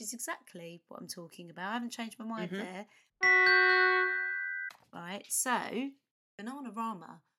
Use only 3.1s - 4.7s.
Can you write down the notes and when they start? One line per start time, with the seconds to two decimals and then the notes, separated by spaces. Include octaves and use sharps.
3.23 F#4 B6
3.46 G6
3.69 F#6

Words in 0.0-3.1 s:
is exactly what I'm talking about. I haven't changed my mind Mhm. there.